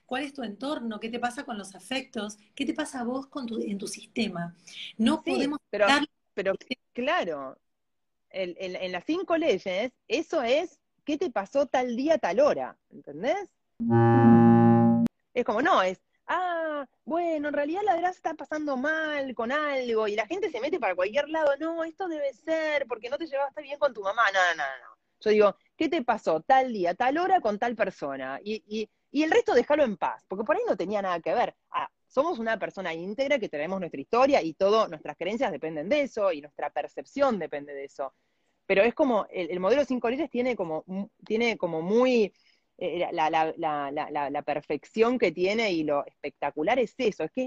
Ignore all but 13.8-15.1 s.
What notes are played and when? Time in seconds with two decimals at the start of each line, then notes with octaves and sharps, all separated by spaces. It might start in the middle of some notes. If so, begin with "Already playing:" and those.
Already playing: A#3
13.89 A#2
14.14 C4
14.24 A#3
14.32 F3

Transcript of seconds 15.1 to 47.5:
Es como, no, es, ah, bueno, en realidad la verdad está pasando mal con algo y la gente se mete para cualquier lado, no, esto debe ser porque no te llevaste bien con tu mamá, no, no, no. Yo digo, ¿qué te pasó tal día, tal hora con tal persona? Y, y y el resto déjalo en paz, porque por ahí no tenía nada que ver. Ah, somos una persona íntegra que tenemos nuestra historia y todo, nuestras creencias dependen de eso y nuestra percepción depende de eso. Pero es como, el, modelo cinco leyes tiene como, tiene como muy, eh, la, la, la, la, perfección que tiene y lo espectacular es eso, es que